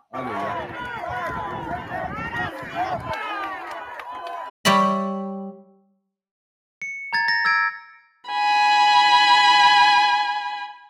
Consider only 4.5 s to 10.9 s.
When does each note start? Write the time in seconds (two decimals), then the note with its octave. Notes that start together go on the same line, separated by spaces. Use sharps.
4.65 G3 G4 C#5 E5 B5
6.82 C#7
7.13 A#5 G#6 A6
7.28 A#6
7.45 E6 G#6 D7
8.30 G#5 B5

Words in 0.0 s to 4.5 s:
Olha aí.